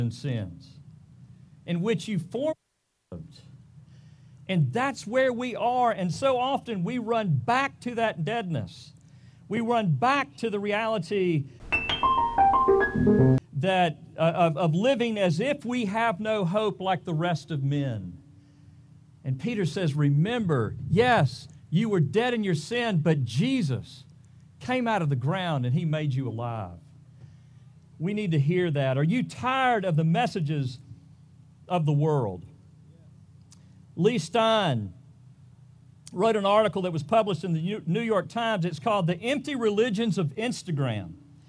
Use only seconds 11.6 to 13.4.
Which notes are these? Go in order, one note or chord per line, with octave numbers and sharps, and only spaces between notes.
E7
G7
C6
A#5
G5
C6
G4
G#6
E1
G#3
C3